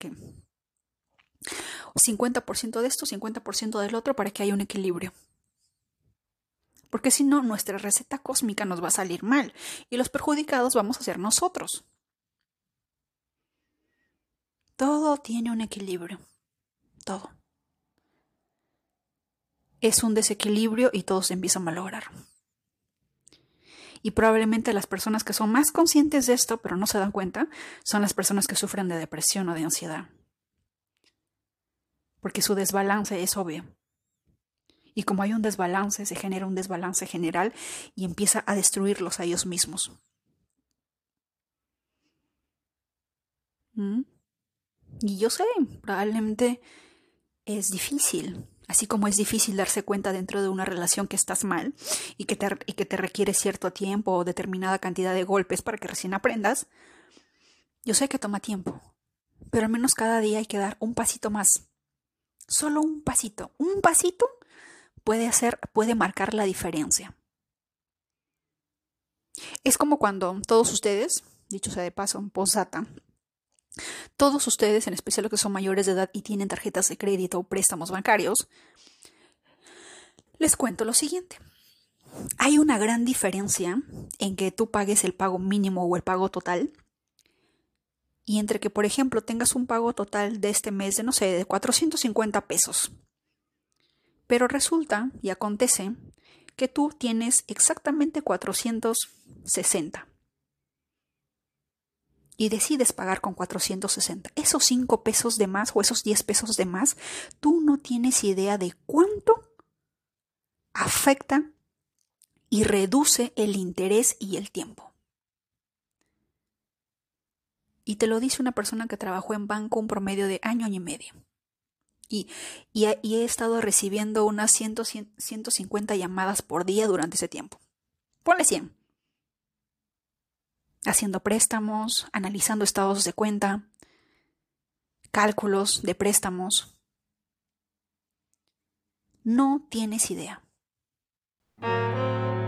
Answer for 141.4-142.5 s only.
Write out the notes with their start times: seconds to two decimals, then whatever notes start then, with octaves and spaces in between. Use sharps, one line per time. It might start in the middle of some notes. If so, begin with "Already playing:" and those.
141.60 A2 F#3 A#3
141.94 C4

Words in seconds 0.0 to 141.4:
que 50% de esto, 50% del otro para que haya un equilibrio porque si no, nuestra receta cósmica nos va a salir mal y los perjudicados vamos a ser nosotros. Todo tiene un equilibrio, todo. Es un desequilibrio y todo se empieza a malograr. Y probablemente las personas que son más conscientes de esto, pero no se dan cuenta, son las personas que sufren de depresión o de ansiedad. Porque su desbalance es obvio. Y como hay un desbalance, se genera un desbalance general y empieza a destruirlos a ellos mismos. ¿Mm? Y yo sé, probablemente es difícil, así como es difícil darse cuenta dentro de una relación que estás mal y que te, requiere cierto tiempo o determinada cantidad de golpes para que recién aprendas. Yo sé que toma tiempo, pero al menos cada día hay que dar un pasito más. Solo un pasito, un pasito puede hacer, puede marcar la diferencia. Es como cuando todos ustedes, dicho sea de paso, posata, todos ustedes, en especial los que son mayores de edad y tienen tarjetas de crédito o préstamos bancarios, les cuento lo siguiente. Hay una gran diferencia en que tú pagues el pago mínimo o el pago total y entre que, por ejemplo, tengas un pago total de este mes de, no sé, de 450 pesos pero resulta y acontece que tú tienes exactamente 460 y decides pagar con 460. Esos 5 pesos de más o esos 10 pesos de más, tú no tienes idea de cuánto afecta y reduce el interés y el tiempo. Y te lo dice una persona que trabajó en banco un promedio de año, año y medio y, he estado recibiendo unas 100, 150 llamadas por día durante ese tiempo. Ponle 100. Haciendo préstamos, analizando estados de cuenta, cálculos de préstamos. No tienes idea.